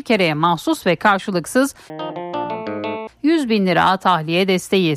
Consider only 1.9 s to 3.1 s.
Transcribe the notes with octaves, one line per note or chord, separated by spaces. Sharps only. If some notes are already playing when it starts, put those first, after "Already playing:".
Already playing: D#3
F3 D#4
F3
A#1 D4
A3
G#2
A3